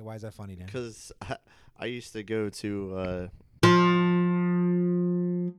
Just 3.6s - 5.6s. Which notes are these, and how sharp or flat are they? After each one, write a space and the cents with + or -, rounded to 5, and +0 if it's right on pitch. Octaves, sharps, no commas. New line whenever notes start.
F3 +20